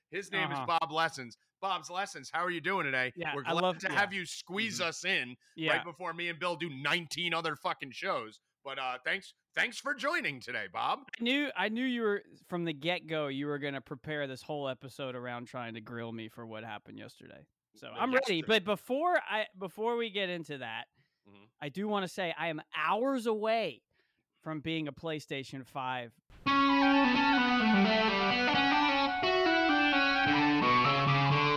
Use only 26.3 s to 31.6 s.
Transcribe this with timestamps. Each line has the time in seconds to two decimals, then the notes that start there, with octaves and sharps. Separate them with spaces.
26.46 C#4 C#6
26.69 B5
26.82 G5
26.93 A5
27.04 B3
27.16 C#4 A5
27.33 F#5
27.39 B3
27.50 F#5
27.61 A3
27.68 F#5
27.74 G3
27.85 A3 E5
28.09 G3
28.20 F#5
28.31 B3
28.37 F#5
28.47 D4
28.54 C#4 F#5
28.71 D4 G5
28.82 B5
28.89 C#4 A5
29.06 F#5
29.23 F#4 E5
29.46 E4 F#5
29.69 D4 G5
29.92 C#4 F#5
30.15 G5
30.27 D3
30.34 B5
30.39 A5
30.61 B2 C#6
30.85 C#3 E6
31.01 C#6
31.07 C#3 D6
31.26 B5
31.31 D3 C#6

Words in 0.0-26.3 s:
His name Uh-huh. is Bob Lessons. Bob's Lessons, how are you doing today? Yeah, We're I love- to yeah. have you squeeze us in Yeah. right before me and Bill do 19 other fucking shows. But uh thanks thanks for joining today, Bob. I knew I knew you were from the get go. You were going to prepare this whole episode around trying to grill me for what happened yesterday. So I'm ready. But before I before we get into that, Mhm. I do want to say I am hours away from being a PlayStation Five